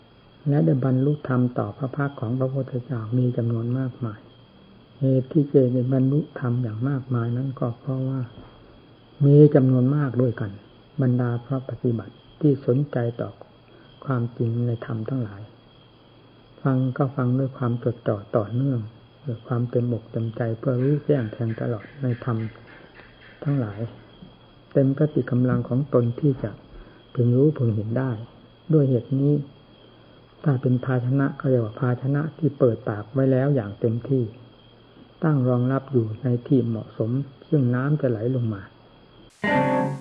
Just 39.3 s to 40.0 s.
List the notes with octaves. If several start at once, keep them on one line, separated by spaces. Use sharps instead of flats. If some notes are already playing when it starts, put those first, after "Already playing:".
C#3 F#3 G#3 C4 D4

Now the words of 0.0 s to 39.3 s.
และได้บรรลุธรรมต่อพระภาคของพระพุทธเจ้ามีจำนวนมากมายเหตุที่เจได้บรรลุธรรมอย่างมากมายนั้นก็เพราะว่ามีจำนวนมากด้วยกันบรรดาพระปฏิบัติ ที่สนใจต่อความจริงในธรรมทั้งหลายฟังก็ฟังด้วยความจดจ่อต่อเนื่องด้วยความเต็มอกเต็มใจเพื่อรู้แจ้งแทงตลอดในธรรมทั้งหลายเต็มกติกำลังของตนที่จะพึงรู้พึงเห็นได้ด้วยเหตุนี้ถ้าเป็นภาชนะก็เรียกว่าภาชนะที่เปิดปากไว้แล้วอย่างเต็มที่ตั้งรองรับอยู่ในที่เหมาะสมซึ่งน้ำจะไหลลงมา